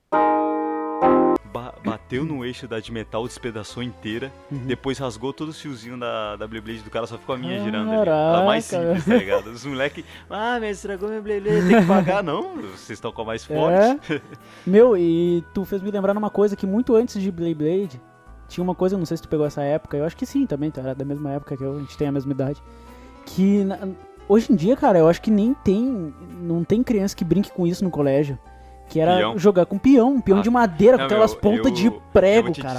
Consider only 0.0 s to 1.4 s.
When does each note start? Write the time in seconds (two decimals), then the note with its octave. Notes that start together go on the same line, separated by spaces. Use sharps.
0.12 G#3 D#4 A#4
1.01 F3 C4 D#4 G4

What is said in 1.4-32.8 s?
Ba- bateu no eixo da de metal, despedaçou inteira. Uhum. Depois rasgou todo o fiozinho da, da Beyblade do cara, só ficou a minha girando ali. A Caraca. mais simples, tá ligado? Os moleques, ah, mas estragou minha Beyblade, tem que pagar. Não, vocês estão com a mais forte. É. Meu, e tu fez me lembrar numa coisa que muito antes de Blade Blade, tinha uma coisa, não sei se tu pegou essa época, eu acho que sim também, tu era da mesma época que eu, a gente tem a mesma idade. Que na- hoje em dia, cara, eu acho que nem tem. Não tem criança que brinque com isso no colégio. Que era Peão? jogar com peão, um peão Ah, de madeira, com aquelas pontas de prego, cara.